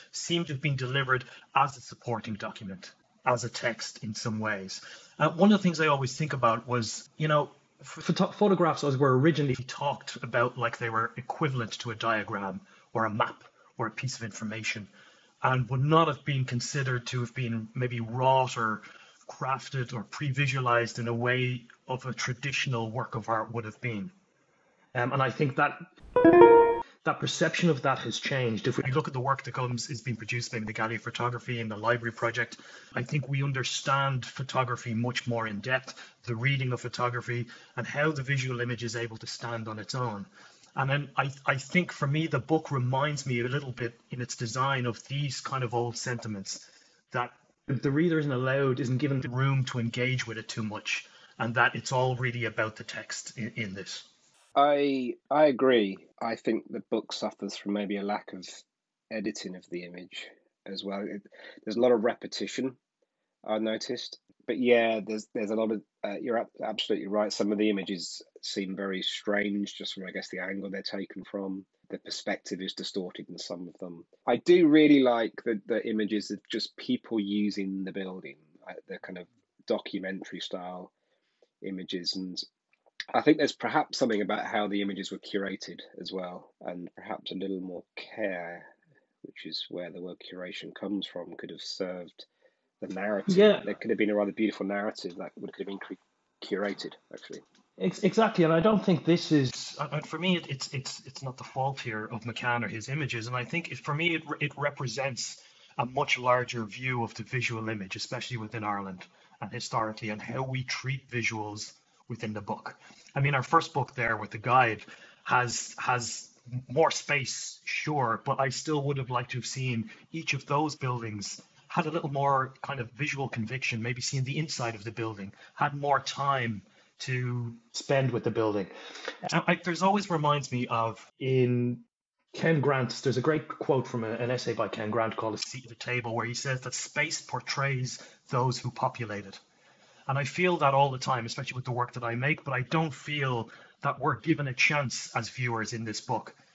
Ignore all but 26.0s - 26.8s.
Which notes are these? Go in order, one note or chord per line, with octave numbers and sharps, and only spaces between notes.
B4
E4
F4
A#4